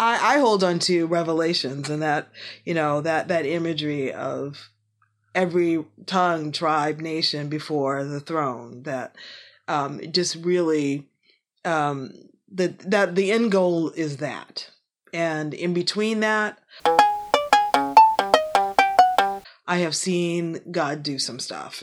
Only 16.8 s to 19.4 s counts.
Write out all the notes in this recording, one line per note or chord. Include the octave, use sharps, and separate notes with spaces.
E3
G#4
D5
G#4
C#3
A5
G3
D#5
G3
G4
F#5
G3